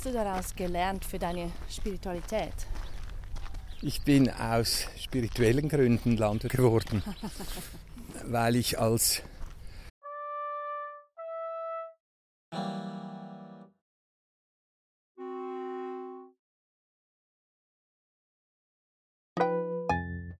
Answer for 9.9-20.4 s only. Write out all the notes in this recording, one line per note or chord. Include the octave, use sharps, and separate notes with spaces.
D5
E5
E3 F#3 G3 A#3
C4 F#4
F3 D#4 B4 G5
C2 F2 G#5 A6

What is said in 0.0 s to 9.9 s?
du daraus gelernt für deine Spiritualität? Ich bin aus spirituellen Gründen Landwirt geworden, weil ich als